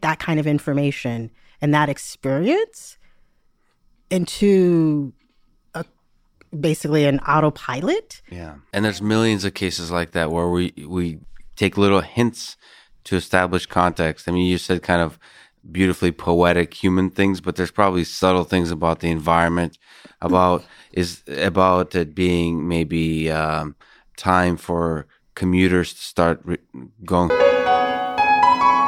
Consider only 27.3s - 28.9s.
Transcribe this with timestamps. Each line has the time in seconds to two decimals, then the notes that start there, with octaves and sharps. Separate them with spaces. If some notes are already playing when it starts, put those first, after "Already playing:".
Already playing: G#4 B4
27.40 C#5
27.66 F#5
28.18 G#5
28.43 B5
28.61 C#6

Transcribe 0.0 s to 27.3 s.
that kind of information and that experience into a, basically an autopilot? Yeah. And there's millions of cases like that where we we take little hints to establish context. I mean, you said kind of beautifully poetic human things, but there's probably subtle things about the environment, about is about it being maybe um, time for commuters to start re- going